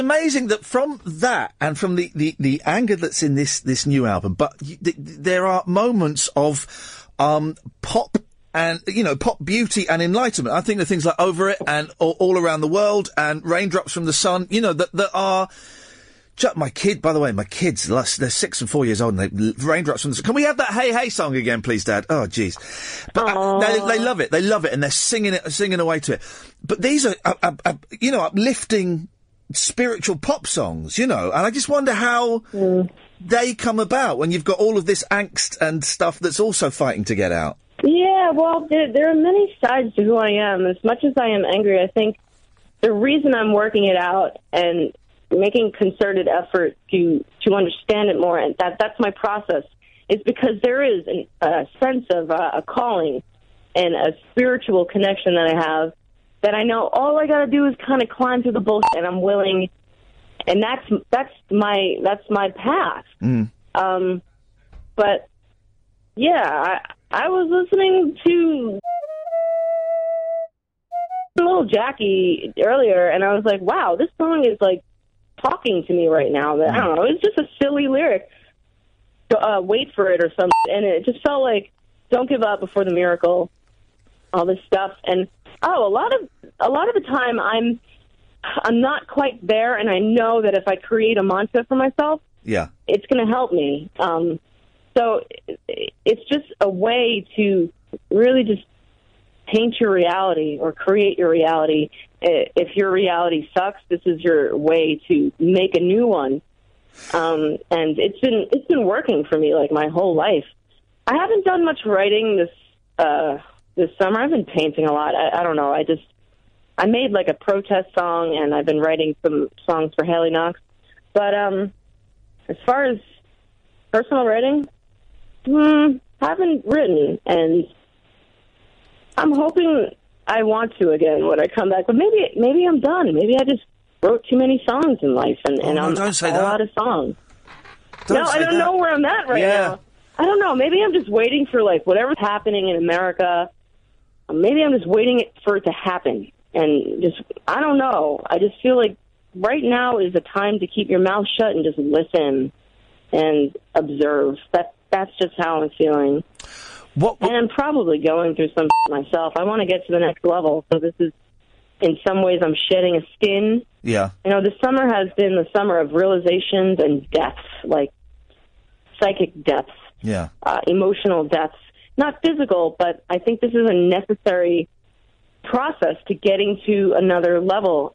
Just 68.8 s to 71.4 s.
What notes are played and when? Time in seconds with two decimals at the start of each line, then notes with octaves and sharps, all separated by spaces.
68.84 F5
69.01 D5
69.07 D#5
69.25 F5
69.30 E5
70.92 F5
71.09 F#5